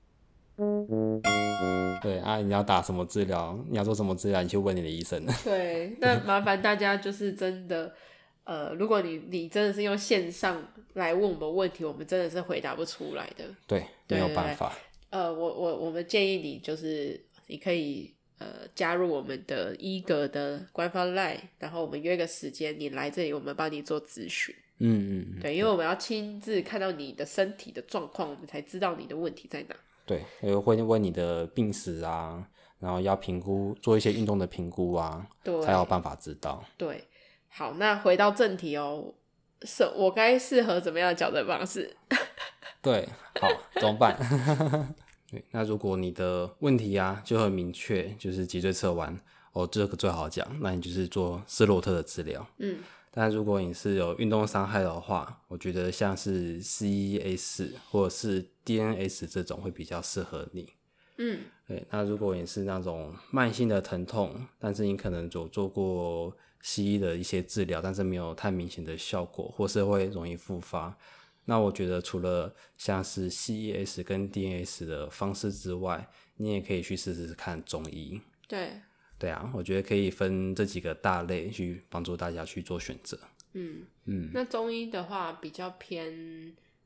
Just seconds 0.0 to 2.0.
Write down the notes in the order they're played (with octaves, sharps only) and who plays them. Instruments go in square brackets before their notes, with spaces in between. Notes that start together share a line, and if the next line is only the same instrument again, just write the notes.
[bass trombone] G#3
A2
[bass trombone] G#2 [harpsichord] F5 C#6
[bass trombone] F#2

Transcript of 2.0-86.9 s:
对啊，你要打什么治疗？你要做什么治疗？你去问你的医生。对，那麻烦大家就是真的，呃，如果你你真的是用线上来问我们问题，我们真的是回答不出来的。对，没有办法。呃，我我我们建议你就是你可以呃加入我们的医格的官方 LINE，然后我们约个时间，你来这里，我们帮你做咨询。嗯嗯，对，因为我们要亲自看到你的身体的状况，我们才知道你的问题在哪。对，会问你的病史啊，然后要评估做一些运动的评估啊，对，才有办法知道。对，好，那回到正题哦，是我该适合怎么样的矫正方式？对，好，怎么办？对，那如果你的问题啊就很明确，就是脊椎侧弯，哦，这个最好讲，那你就是做斯洛特的治疗。嗯，但如果你是有运动伤害的话，我觉得像是 CES 或者是 DNS 这种会比较适合你。嗯，对，那如果你是那种慢性的疼痛，但是你可能有做过西医的一些治疗，但是没有太明显的效果，或是会容易复发。那我觉得除了像是 CES 跟 DNS 的方式之外，你也可以去试试看中医。对，对啊，我觉得可以分这几个大类去帮助大家去做选择。嗯嗯，那中医的话比较偏